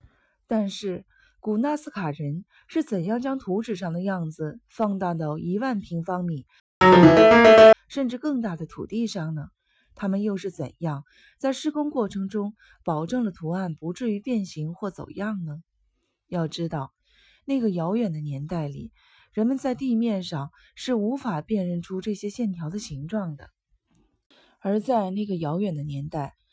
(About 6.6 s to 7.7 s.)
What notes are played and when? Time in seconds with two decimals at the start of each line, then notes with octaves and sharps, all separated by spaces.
6.81 F#3
6.92 F3
7.03 E3
7.17 A3
7.31 A#3
7.44 A3
7.58 A3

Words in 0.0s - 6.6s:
但是，古纳斯卡人是怎样将图纸上的样子放大到一万平方米